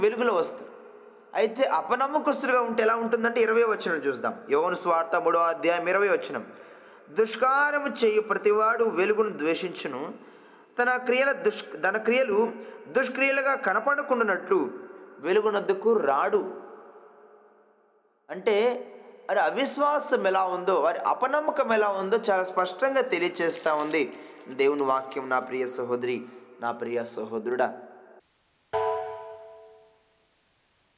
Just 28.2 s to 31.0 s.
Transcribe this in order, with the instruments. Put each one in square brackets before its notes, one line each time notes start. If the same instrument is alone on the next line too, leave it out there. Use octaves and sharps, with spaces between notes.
[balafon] A4 E5 F#5 A5 B5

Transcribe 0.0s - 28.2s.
వెలుగులో వస్తారు. అయితే అపనమ్మకస్తుడిగా ఉంటే ఎలా ఉంటుందంటే ఇరవై వచనం చూద్దాం. యోగను స్వార్థ మూడో అధ్యాయం ఇరవై వచనం. దుష్కారము చేయు ప్రతివాడు వెలుగును ద్వేషించును. తన క్రియల దుష్ తన క్రియలు దుష్క్రియలుగా కనపడకుండానట్లు వెలుగునద్దుకు రాడు. అంటే వారి అవిశ్వాసం ఎలా ఉందో వారి అపనమ్మకం ఎలా ఉందో చాలా స్పష్టంగా తెలియచేస్తూ ఉంది. దేవుని వాక్యం నా ప్రియ సహోదరి నా ప్రియ సహోదరుడా.